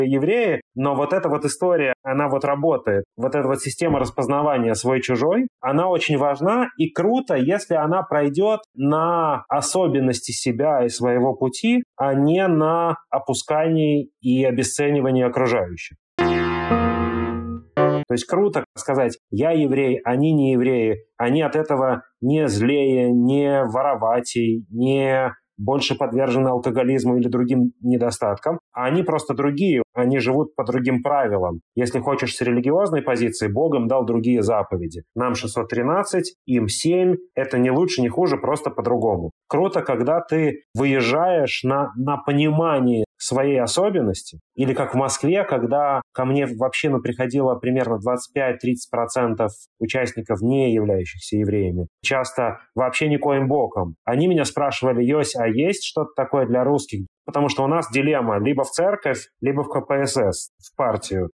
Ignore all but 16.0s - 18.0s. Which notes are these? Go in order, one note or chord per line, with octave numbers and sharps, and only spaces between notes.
E2 F4
F2 A#3 D#6
D3 F#4 C5 D5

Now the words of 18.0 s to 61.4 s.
То есть круто сказать, я еврей, они не евреи, они от этого не злее, не вороватей, не больше подвержены алкоголизму или другим недостаткам, а они просто другие, они живут по другим правилам. Если хочешь с религиозной позиции, Бог им дал другие заповеди. Нам 613, им 7, это не лучше, не хуже, просто по-другому. Круто, когда ты выезжаешь на, на понимании своей особенности. Или как в Москве, когда ко мне в общину приходило примерно 25-30% участников, не являющихся евреями. Часто вообще никоим боком. Они меня спрашивали, Йось, а есть что-то такое для русских? Потому что у нас дилемма либо в церковь, либо в КПСС, в партию.